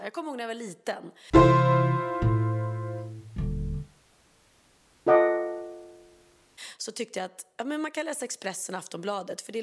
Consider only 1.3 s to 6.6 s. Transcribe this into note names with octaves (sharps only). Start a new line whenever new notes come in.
C3 E3 E4 F4 C5
A2
D#1 D3
F4 A4 D#5 F#5 D6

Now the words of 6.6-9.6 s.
så tyckte jag att ja, men man kan läsa Expressen och Aftonbladet för det är